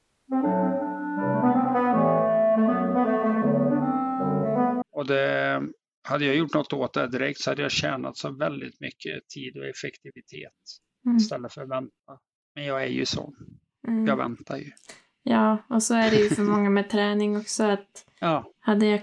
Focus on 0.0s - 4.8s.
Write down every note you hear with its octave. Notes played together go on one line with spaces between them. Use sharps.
C4
A2 F#3 D4
D4
C4
D4
E2 C3 G3
A3
B3
C4
C4
B3
A2 E3 G3 A3
A3
F#2 F#3 B3
B3
A3
A3
A3
E2 D3 F#3 B3
D4
C4
F#2 D3 G3
A3
B3